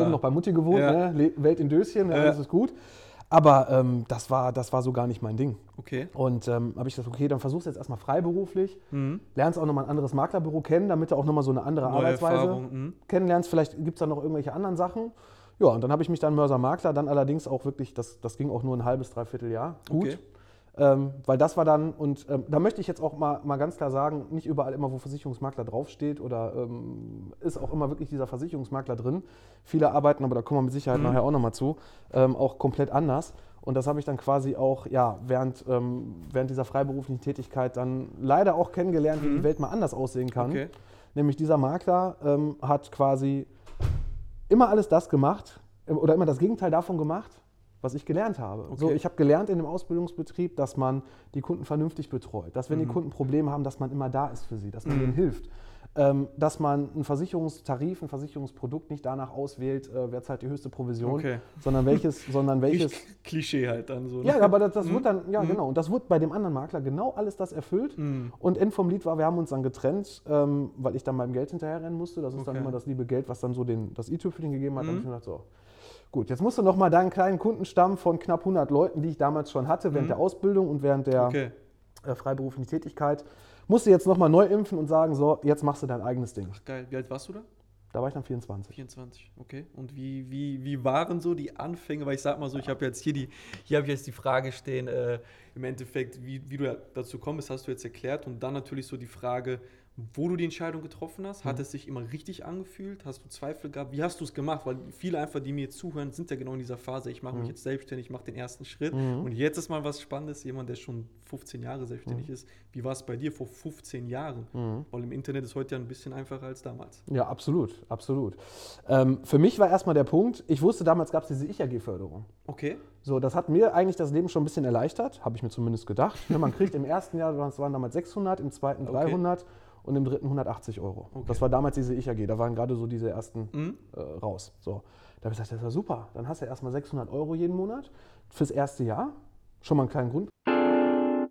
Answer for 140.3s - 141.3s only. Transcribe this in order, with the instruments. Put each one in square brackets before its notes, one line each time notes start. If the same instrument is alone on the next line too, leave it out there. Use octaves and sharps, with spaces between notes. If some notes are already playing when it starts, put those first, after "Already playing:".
[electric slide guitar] C4 D4 F4 G#4 A4 D5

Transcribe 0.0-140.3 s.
oben noch bei Mutti gewohnt, Ja. ne? Welt in Döschen? Ja. alles ist gut. Aber ähm, das, war, das war so gar nicht mein Ding. Okay. Und ähm, habe ich gesagt, okay, dann versuch's jetzt erstmal freiberuflich. Mhm. Lernst auch nochmal ein anderes Maklerbüro kennen, damit du auch nochmal so eine andere Neue Arbeitsweise mhm. kennenlernst. Vielleicht gibt es da noch irgendwelche anderen Sachen. Ja, und dann habe ich mich dann Mörser Makler, dann allerdings auch wirklich, das, das ging auch nur ein halbes, dreiviertel Jahr. Gut. Okay. Ähm, weil das war dann, und ähm, da möchte ich jetzt auch mal, mal ganz klar sagen, nicht überall immer, wo Versicherungsmakler draufsteht oder ähm, ist auch immer wirklich dieser Versicherungsmakler drin. Viele arbeiten, aber da kommen wir mit Sicherheit Mhm. nachher auch nochmal zu, ähm, auch komplett anders. Und das habe ich dann quasi auch, ja, während, ähm, während dieser freiberuflichen Tätigkeit dann leider auch kennengelernt, wie Mhm. die Welt mal anders aussehen kann. Okay. Nämlich dieser Makler ähm, hat quasi immer alles das gemacht oder immer das Gegenteil davon gemacht, was ich gelernt habe. So, Okay. ich habe gelernt in dem Ausbildungsbetrieb, dass man die Kunden vernünftig betreut, dass wenn die Mhm. Kunden Probleme haben, dass man immer da ist für sie, dass man Mhm. ihnen hilft. Ähm, dass man einen Versicherungstarif, ein Versicherungsprodukt nicht danach auswählt, äh, wer zahlt die höchste Provision, Okay. sondern welches, sondern welches. Ich, Klischee halt dann so. ne? Ja, aber das, das Mhm. wird dann, ja Mhm. genau, und das wird bei dem anderen Makler genau alles das erfüllt. Mhm. Und End vom Lied war, wir haben uns dann getrennt, ähm, weil ich dann meinem Geld hinterherrennen musste. Das ist dann Okay. immer das liebe Geld, was dann so den, das i-Tüpfelchen gegeben hat. Mhm. habe ich mir gedacht, so, gut, jetzt musst du noch mal deinen kleinen Kundenstamm von knapp 100 Leuten, die ich damals schon hatte, während Mhm. der Ausbildung und während der Okay. äh, freiberuflichen Tätigkeit, musst du jetzt noch mal neu impfen und sagen, so, jetzt machst du dein eigenes Ding. Ach, geil. Wie alt warst du da? Da war ich dann 24. 24, okay. Und wie, wie, wie waren so die Anfänge? Weil ich sag mal so, ich habe jetzt hier die, hier habe ich jetzt die Frage stehen, äh, im Endeffekt, wie, wie du dazu kommst, hast du jetzt erklärt. Und dann natürlich so die Frage, wo du die Entscheidung getroffen hast. Hat Mhm. es sich immer richtig angefühlt? Hast du Zweifel gehabt? Wie hast du es gemacht? Weil viele einfach, die mir jetzt zuhören, sind ja genau in dieser Phase, ich mache mich Mhm. jetzt selbstständig, ich mache den ersten Schritt. Mhm. Und jetzt ist mal was Spannendes, jemand, der schon 15 Jahre selbstständig ist. Wie war es bei dir vor 15 Jahren? Mhm. Weil im Internet ist heute ja ein bisschen einfacher als damals. Ja, absolut, absolut. Ähm, für mich war erstmal der Punkt, ich wusste, damals gab es diese Ich-AG-Förderung. Okay. So, das hat mir eigentlich das Leben schon ein bisschen erleichtert, habe ich mir zumindest gedacht. Ne, man kriegt im ersten Jahr, das waren damals 600, im zweiten Okay. 300 und im dritten 180 Euro. Okay. Das war damals diese Ich-AG, da waren gerade so diese ersten Mhm. äh, raus. So. Da habe ich gesagt, das ist ja super. Dann hast du erstmal 600 Euro jeden Monat fürs erste Jahr. Schon mal einen kleinen Grund.